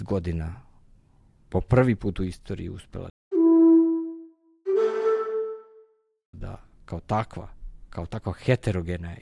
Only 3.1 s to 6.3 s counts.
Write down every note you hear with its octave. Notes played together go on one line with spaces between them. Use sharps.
G4
E4
G4
A4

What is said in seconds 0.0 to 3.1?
godina po prvi put u istoriji uspela